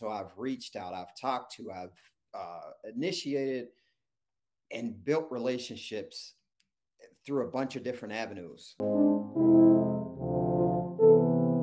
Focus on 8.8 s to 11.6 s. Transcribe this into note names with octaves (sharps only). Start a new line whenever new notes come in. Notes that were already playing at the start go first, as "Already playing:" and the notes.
Already playing: G#2 G#3 C4
D4
F2 C3 G#3 E4
D2 C3 F3
F4
C3 E3 B3 A4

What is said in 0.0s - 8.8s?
So I've reached out, I've talked to, I've uh, initiated and built relationships through a bunch of different avenues.